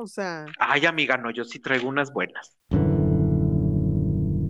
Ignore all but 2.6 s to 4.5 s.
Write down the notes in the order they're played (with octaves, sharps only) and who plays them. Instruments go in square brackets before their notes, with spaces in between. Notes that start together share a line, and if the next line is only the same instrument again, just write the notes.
[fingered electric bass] D#1 F#2 D3 E3